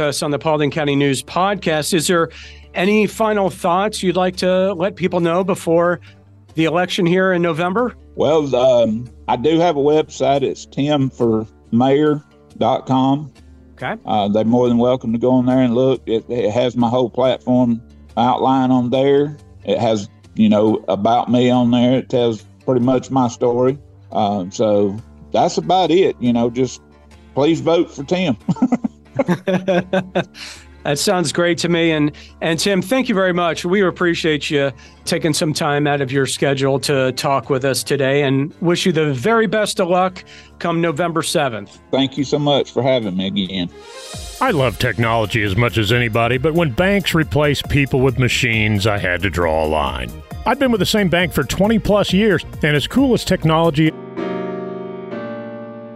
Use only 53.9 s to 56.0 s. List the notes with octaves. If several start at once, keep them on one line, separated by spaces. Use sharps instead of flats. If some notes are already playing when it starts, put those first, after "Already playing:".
Already playing: C3 F#3 A#3 D#4
C3 F#3 A#3 D#4
A#2 A3 D4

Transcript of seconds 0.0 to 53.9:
us on the Paulding County News podcast. Is there any final thoughts you'd like to let people know before the election here in November? Well, um, I do have a website. It's timformayor.com. Okay. Uh, they're more than welcome to go on there and look. It, it has my whole platform outline on there. It has, you know, about me on there. It tells pretty much my story. Um, so that's about it. You know, just please vote for Tim. That sounds great to me. And and Tim, thank you very much. We appreciate you taking some time out of your schedule to talk with us today and wish you the very best of luck come November 7th. Thank you so much for having me again. I love technology as much as anybody, but when banks replace people with machines, I had to draw a line. I've been with the same bank for 20 plus years, and as cool as technology